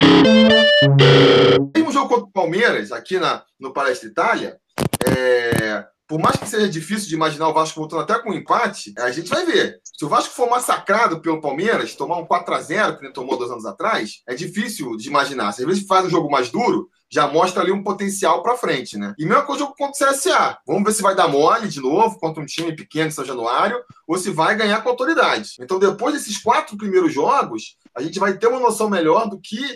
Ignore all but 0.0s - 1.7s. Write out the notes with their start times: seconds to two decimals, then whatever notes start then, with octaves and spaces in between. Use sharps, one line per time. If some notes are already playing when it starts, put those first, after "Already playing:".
0.02 C#3 C#4 D#4 G#4
0.25 A3 C5
0.50 D5
0.82 C#3
1.00 G4 A#4 B4